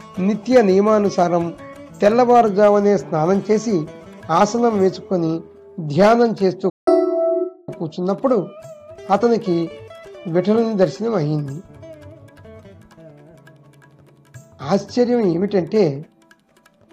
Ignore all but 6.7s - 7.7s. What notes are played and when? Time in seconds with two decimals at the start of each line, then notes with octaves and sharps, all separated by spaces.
6.87 D#4 F4 F#4 E5